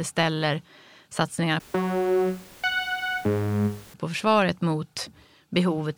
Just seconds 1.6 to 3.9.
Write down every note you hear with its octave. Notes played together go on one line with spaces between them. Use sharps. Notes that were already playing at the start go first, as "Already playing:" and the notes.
F#3
F#5
G#2